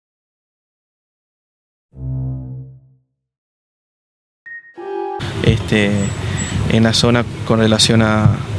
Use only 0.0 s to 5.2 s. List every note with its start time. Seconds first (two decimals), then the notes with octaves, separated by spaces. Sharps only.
1.93 C2
4.46 A#6
4.77 F4 G4 G#5